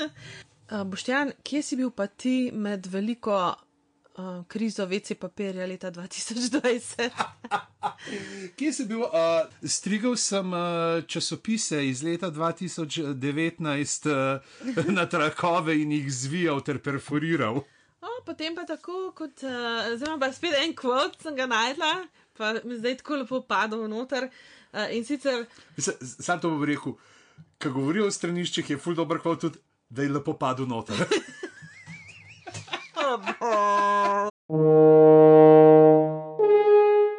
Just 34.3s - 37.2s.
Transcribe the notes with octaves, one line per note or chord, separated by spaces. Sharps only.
D#3
G#4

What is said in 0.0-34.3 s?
uh, Boštjan, kje si bil pa ti med veliko uh, krizo veci papirja leta 2020? kje si bil? Uh, strigal sem uh, časopise iz leta 2019 uh, na trakove in jih zvijal ter perforiral. Oh, potem pa tako, kot uh, zdaj pa spet en kvot, sem ga najdla, pa mi zdaj tako lepo padlo noter. Uh, in sicer. Sam to bom rekel, ko govorijo o straniščih, je ful dobro kvot tudi, da je lepo padlo noter. Obed.